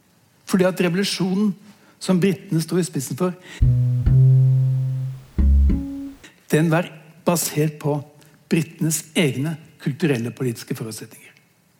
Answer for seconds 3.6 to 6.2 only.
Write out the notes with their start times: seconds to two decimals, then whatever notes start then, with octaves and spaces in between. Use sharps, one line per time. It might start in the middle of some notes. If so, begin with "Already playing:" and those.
3.62 B2
4.06 C3
5.38 C#2
5.70 C#4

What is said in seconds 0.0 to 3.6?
Fordi at revolusjonen som britene sto i spissen for,